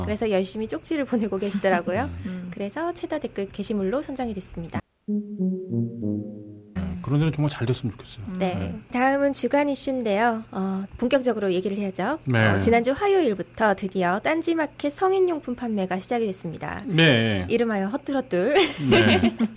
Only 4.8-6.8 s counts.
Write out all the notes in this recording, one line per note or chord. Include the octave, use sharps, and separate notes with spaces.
G#3
F#3
A#2
G#2